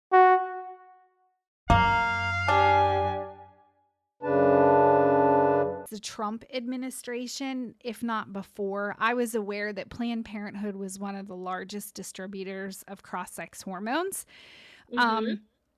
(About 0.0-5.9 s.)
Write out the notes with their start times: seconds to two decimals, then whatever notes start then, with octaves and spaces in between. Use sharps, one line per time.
0.13 F#4
1.70 F#2 A#3 F5
2.48 D4 G4 G#5
4.23 F#2 C#3 D4 B4 A5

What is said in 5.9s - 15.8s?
the trump administration if not before. I was aware that planned parenthood was one of the largest distributors of cross-sex hormones. Mm-hmm. um,